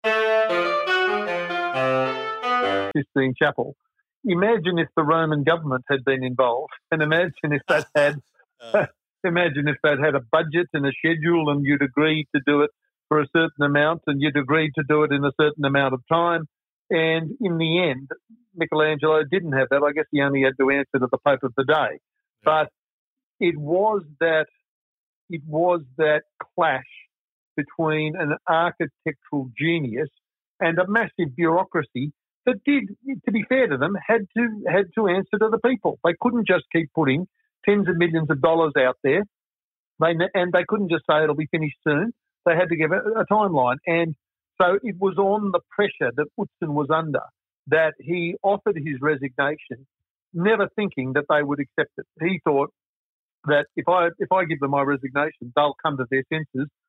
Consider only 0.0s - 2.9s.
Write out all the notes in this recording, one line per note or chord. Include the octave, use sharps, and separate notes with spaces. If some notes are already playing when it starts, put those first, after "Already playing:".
A3
F3
D5
F#4
G#3
F3
F4
C3
A4
B3
G2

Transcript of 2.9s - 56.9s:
Sistine Chapel, imagine if the Roman government had been involved, and imagine if that had, uh. imagine if that had a budget and a schedule, and you'd agreed to do it for a certain amount, and you'd agreed to do it in a certain amount of time. And in the end, Michelangelo didn't have that. I guess he only had to answer to the Pope of the day. But it was that it was that clash between an architectural genius and a massive bureaucracy that did, to be fair to them, had to had to answer to the people. They couldn't just keep putting tens of millions of dollars out there. They and they couldn't just say it'll be finished soon. They had to give a timeline, and so it was on the pressure that Utzon was under that he offered his resignation, never thinking that they would accept it. He thought that if I if I give them my resignation, they'll come to their senses